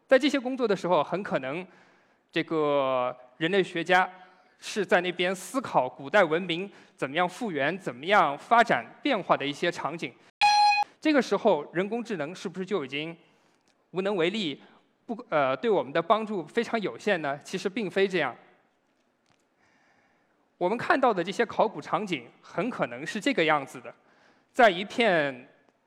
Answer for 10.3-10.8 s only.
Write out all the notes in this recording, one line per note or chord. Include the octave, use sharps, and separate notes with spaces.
G#5